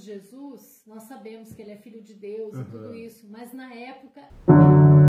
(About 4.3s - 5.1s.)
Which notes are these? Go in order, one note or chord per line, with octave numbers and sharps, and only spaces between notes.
F#2 D3 F#3